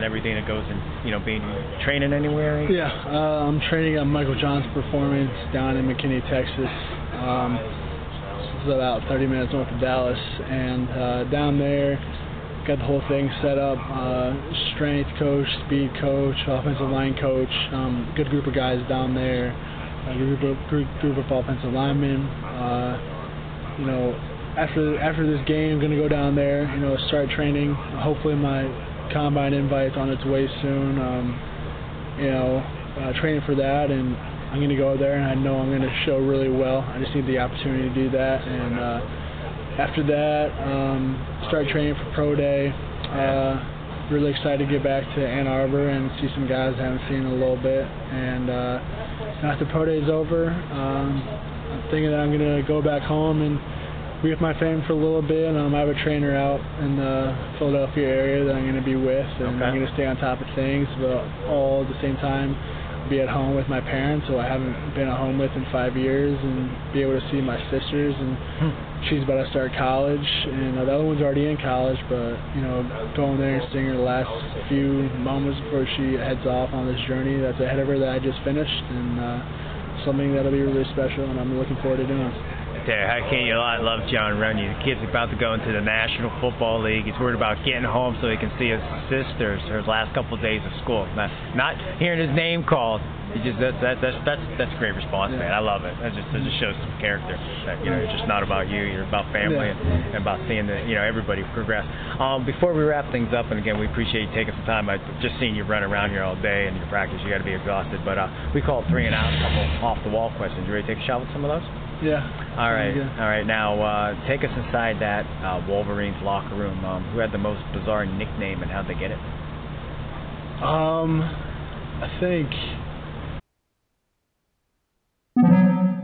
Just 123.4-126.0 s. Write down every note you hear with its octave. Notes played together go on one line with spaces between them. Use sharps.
B3
F3
F#3